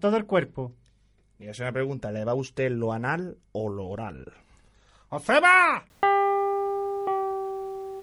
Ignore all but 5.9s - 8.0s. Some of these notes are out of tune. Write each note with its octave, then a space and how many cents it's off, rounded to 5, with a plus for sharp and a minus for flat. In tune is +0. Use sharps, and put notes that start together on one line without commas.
G4 +25
G4 -25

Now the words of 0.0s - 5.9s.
todo el cuerpo. Y es una pregunta, ¿le va a usted lo anal o lo oral? ¡Joseba!